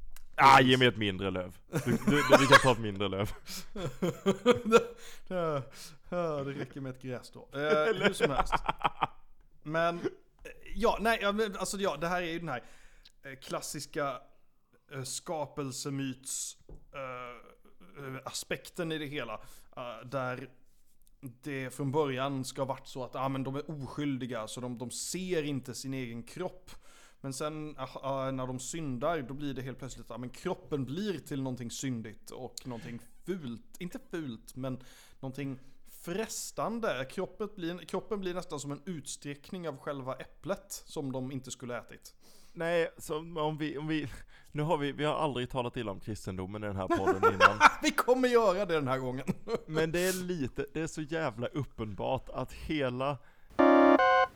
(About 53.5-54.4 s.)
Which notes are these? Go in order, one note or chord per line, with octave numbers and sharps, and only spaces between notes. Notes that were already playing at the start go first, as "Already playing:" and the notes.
C#4 D#4 F4 D5
C5 F#5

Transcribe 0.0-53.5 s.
Ah, ge mig ett mindre löv. Du, du, du, kan ta ett mindre löv. Ja, det räcker med ett grässtrå. Eh, hur som helst. Men, eh, ja, nej, alltså ja, det här är ju den här eh, klassiska skapelsemytsaspekten skapelsemyts eh, eh, aspekten i det hela. där det från början ska ha varit så att ah, men de är oskyldiga, så de, de ser inte sin egen kropp. Men sen ah, ah när de syndar, då blir det helt plötsligt att ah, men kroppen blir till någonting syndigt och någonting fult. Inte fult, men någonting frestande. Kroppen blir, kroppen blir nästan som en utsträckning av själva äpplet som de inte skulle ätit. Nej, så om vi, om vi, nu har vi, vi har aldrig talat illa om kristendomen i den här podden innan. Vi kommer göra det den här gången. Men det är lite, det är så jävla uppenbart att hela